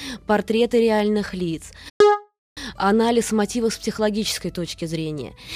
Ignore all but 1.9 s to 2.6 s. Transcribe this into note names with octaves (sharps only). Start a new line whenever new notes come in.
G#4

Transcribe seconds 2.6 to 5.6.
анализ мотивов с психологической точки зрения.